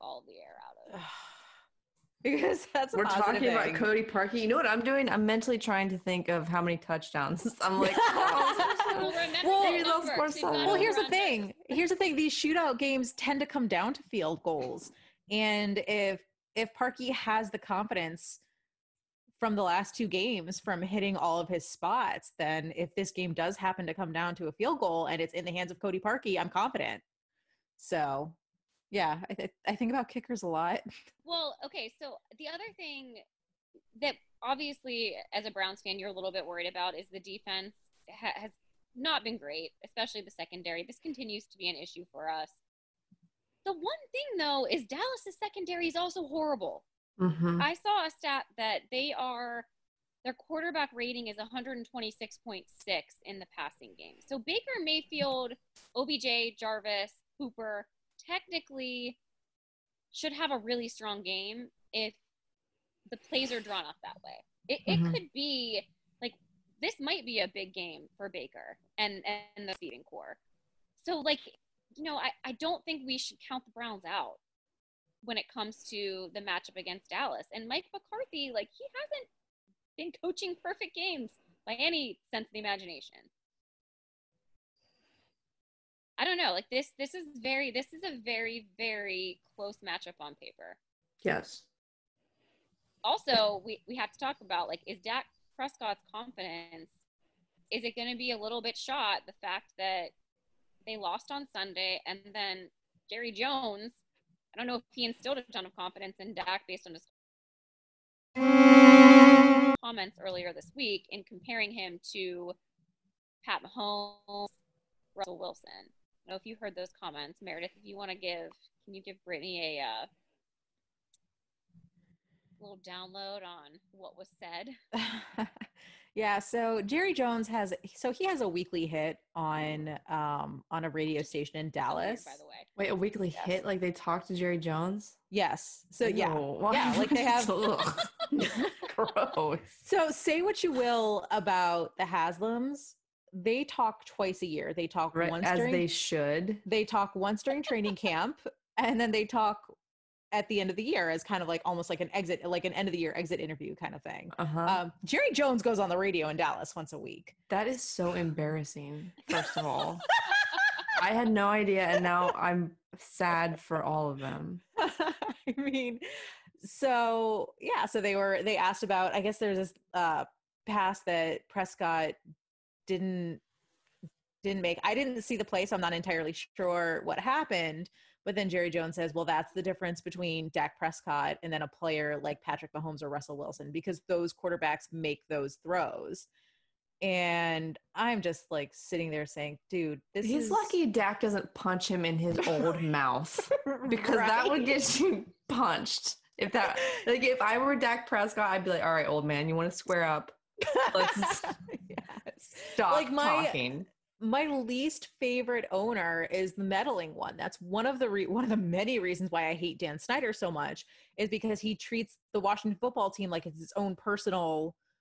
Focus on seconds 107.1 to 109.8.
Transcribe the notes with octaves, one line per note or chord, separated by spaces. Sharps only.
C4 C#4